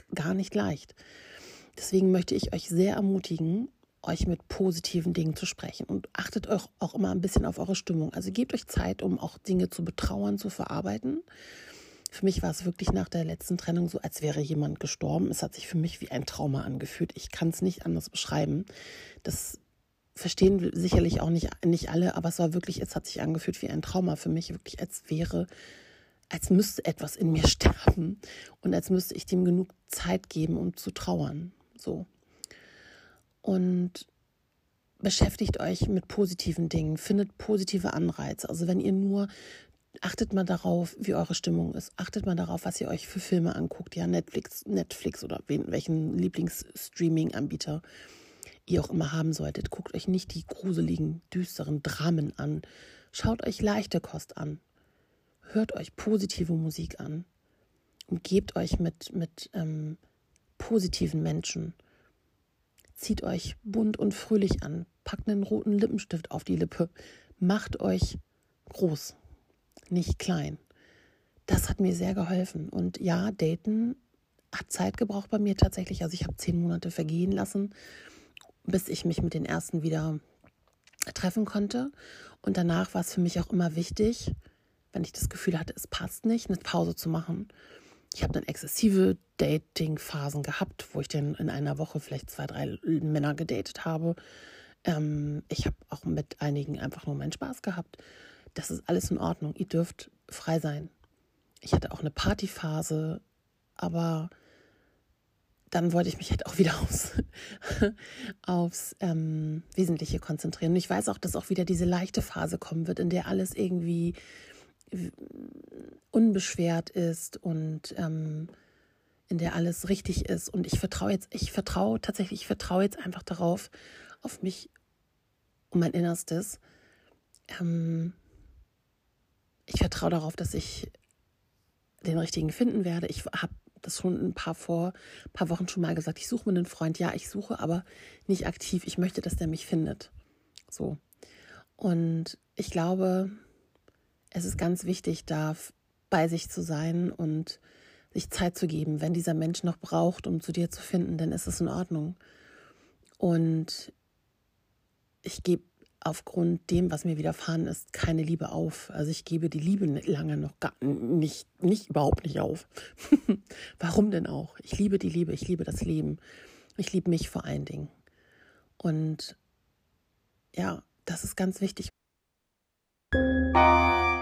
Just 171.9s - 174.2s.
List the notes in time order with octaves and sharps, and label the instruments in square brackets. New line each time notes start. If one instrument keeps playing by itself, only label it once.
[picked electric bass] D#2 C4 [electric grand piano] G#6
[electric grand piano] F4 D#5 F#5 [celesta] G5 A#5 [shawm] D6